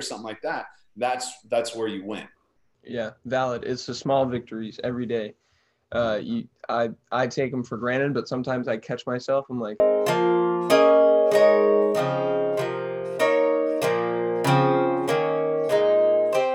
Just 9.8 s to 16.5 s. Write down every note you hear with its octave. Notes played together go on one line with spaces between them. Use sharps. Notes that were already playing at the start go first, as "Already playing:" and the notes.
Already playing: G#3 C4 D#4 A#4
F3 A#3 F4
A#3 C#4 G#4 D#5
G#3 D#4 A#4 C#5
C#3 F3 C4 D#4
C3 F3 A#3
A#3 D#4 A#4 C#5
A#2 F3 A#3
C#3 F3 C4
D#3 A#3 C#4
A#2 G#3 D#4
C4 G4 C5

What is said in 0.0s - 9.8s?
or something like that. That's that's where you win. Yeah, valid. It's the small victories every day. Uh, you, I, I take them for granted, but sometimes I catch myself. I'm like,